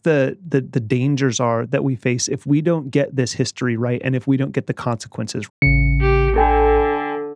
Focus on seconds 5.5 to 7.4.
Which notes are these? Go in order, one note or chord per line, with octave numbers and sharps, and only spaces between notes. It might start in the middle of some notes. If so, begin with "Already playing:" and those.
A1 C#3 C#7
G4
D3 A4 G5 G#5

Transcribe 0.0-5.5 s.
the, the the dangers are that we face if we don't get this history right and if we don't get the consequences